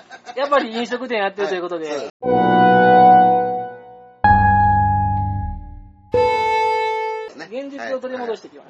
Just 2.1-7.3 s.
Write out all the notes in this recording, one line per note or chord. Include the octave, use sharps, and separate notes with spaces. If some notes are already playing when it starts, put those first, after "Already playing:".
B1 A#2 B4 F#5
D1 G2 G#5
A4 B4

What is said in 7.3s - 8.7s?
現実を取り戻してきました。